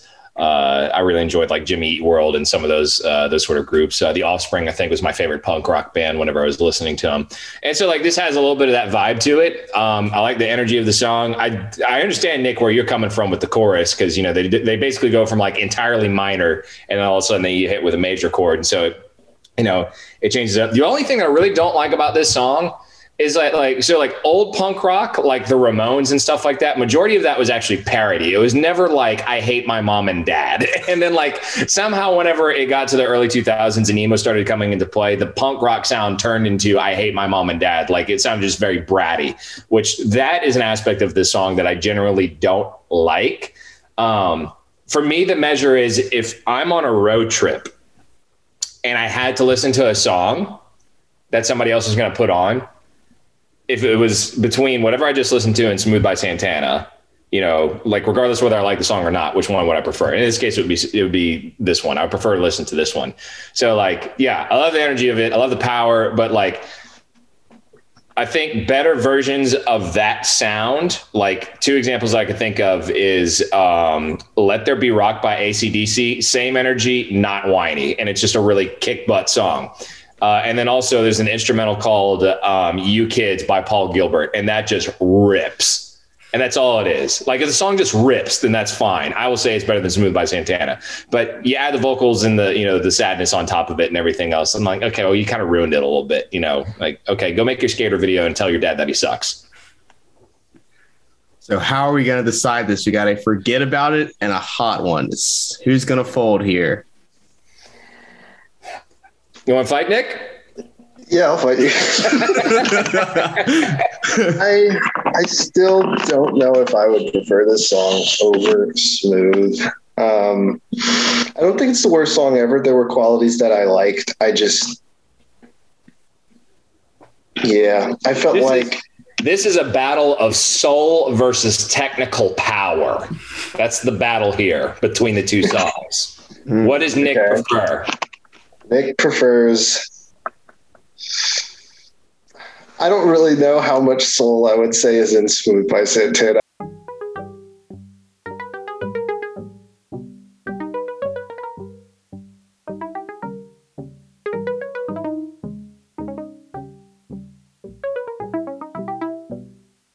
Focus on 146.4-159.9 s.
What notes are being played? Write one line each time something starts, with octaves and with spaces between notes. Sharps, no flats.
G#1 G2 E3 G3 G#4
B4
G#4
G#1 G2 E3 G3 G4
G2 G3
G2 G3 A#4
B4
G4
G#4
A#1 G#2 G3 B4
A#4
G#4
G#4
A#1 G#2 G3
C#2 B2 G3
C#2 B2 G3 G4
D#4
B4
B4
G1 G2 G3 C#5
B4
A#4
B4
A#4
G1 G2 G3
G#1 G2 G3
G#1 G2 G3 D#4
E4
G4
G#4
D#2 C#3 G3 A#4
D#2 C#3 G3
G#4
G#1 G#2 E3 G3 A#4
B4
C#5
B4
G#1 G#2 E3 G3 D#4
E4
D#4
E2 C#3 G#3
E2 C#3 G#3 D#4
C#4
D#4
D#2 C#3 G3 G4
D#2 C#3 G3
B1 A#2 G3
C#5
B4
A#4
B1 A#2 G3 G#4
E4
C#4
D#4
B1 B2 G3 E4
G4
E4
B1 B2 G3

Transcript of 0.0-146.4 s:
uh, I really enjoyed like Jimmy Eat World and some of those uh, those sort of groups. Uh, the Offspring, I think, was my favorite punk rock band whenever I was listening to them. And so, like, this has a little bit of that vibe to it. Um, I like the energy of the song. I I understand Nick where you're coming from with the chorus because you know they they basically go from like entirely minor and then all of a sudden they hit with a major chord, and so it, you know it changes up. The only thing I really don't like about this song is like like so like old punk rock like the ramones and stuff like that majority of that was actually parody. It was never like i hate my mom and dad. And then like somehow whenever it got to the early 2000s and emo started coming into play the punk rock sound turned into i hate my mom and dad. Like it sounded just very bratty which that is an aspect of this song that i generally don't like. Um, for me the measure is if i'm on a road trip and i had to listen to a song that somebody else is going to put on if it was between whatever I just listened to and Smooth by Santana, you know, like regardless whether I like the song or not, which one would I prefer? In this case, it would be it would be this one. I would prefer to listen to this one. So like, yeah, I love the energy of it. I love the power, but like, I think better versions of that sound, like two examples I could think of is um, Let There Be Rock by ACDC, same energy, not whiny. And it's just a really kick butt song. Uh, and then also there's an instrumental called um, "You Kids" by Paul Gilbert, and that just rips. And that's all it is. Like if the song just rips, then that's fine. I will say it's better than "Smooth" by Santana. But you add the vocals and the you know the sadness on top of it and everything else. I'm like, okay, well you kind of ruined it a little bit. You know, like okay, go make your skater video and tell your dad that he sucks. So how are we going to decide this? We got to forget about it and a hot one. It's, who's going to fold here? You want to fight, Nick? Yeah, I'll fight you. I I still don't know if I would prefer this song over Smooth. Um, I don't think it's the worst song ever. There were qualities that I liked. I just, yeah, I felt This is- like This is a battle of soul versus technical power. That's the battle here between the two songs. what does Nick Okay. prefer? Nick prefers. I don't really know how much soul I would say is in Smooth by Santana.